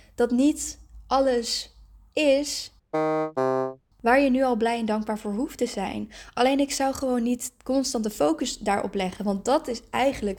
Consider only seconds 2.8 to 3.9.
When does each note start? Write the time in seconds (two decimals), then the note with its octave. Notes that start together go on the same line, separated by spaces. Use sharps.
2.94 D#3
3.37 C3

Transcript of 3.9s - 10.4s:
waar je nu al blij en dankbaar voor hoeft te zijn. Alleen ik zou gewoon niet constant de focus daarop leggen. Want dat is eigenlijk